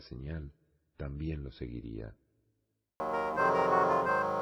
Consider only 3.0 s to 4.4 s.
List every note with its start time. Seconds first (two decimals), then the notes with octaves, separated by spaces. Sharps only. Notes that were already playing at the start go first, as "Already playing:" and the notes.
Already playing: D#2 D#3 F#3
3.13 A#4
3.36 F2 C3 D#3 F#3 C5
3.54 A#4
3.71 F#4
3.89 F4
4.06 G#2 D#3 F#3 C5